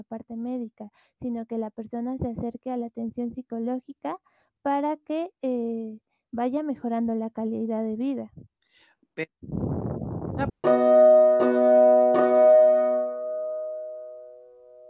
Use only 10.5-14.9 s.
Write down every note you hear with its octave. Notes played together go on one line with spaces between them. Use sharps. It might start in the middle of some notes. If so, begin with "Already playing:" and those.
B3 F#4 D#5
B3 F#4 D#5
B3 F#4 D#5